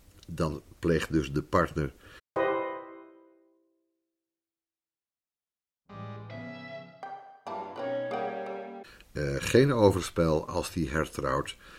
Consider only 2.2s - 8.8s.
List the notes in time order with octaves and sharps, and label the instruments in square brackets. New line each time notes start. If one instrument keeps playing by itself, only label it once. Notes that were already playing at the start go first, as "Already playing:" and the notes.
[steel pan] E4 G4 B4 C5 D#5
[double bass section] A1 E3 [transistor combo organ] G3 G#3
[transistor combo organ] C#3 [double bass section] F3 B3 [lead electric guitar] E5
[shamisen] G5
[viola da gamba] G2 F#3 F4 [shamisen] A#3 E4 A5
[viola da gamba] B2 C#4 D#4 [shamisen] C4 A#4 B4 [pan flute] C#5
[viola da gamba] G3 C#4 G4 [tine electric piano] A#3 G5 [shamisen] G#4 F#5
[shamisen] A4